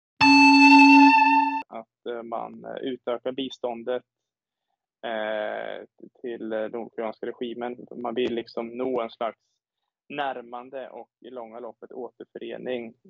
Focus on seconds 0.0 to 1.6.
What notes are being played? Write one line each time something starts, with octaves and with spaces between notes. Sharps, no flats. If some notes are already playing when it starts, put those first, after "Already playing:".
C#4 A5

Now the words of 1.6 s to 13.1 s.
Att eh, man eh, utökar biståndet eh, till nordkoreanska regimen. Man vill liksom nå en slags närmande och i långa loppet återförening